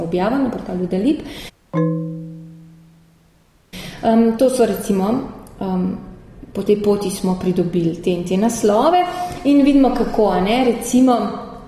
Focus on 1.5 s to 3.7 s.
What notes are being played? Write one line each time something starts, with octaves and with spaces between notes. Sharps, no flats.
E3 D#4 B4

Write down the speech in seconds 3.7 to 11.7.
Um, to so recimo, um, po tej poti smo pridobili te in te naslove in vidimo, kako, ne, recimo,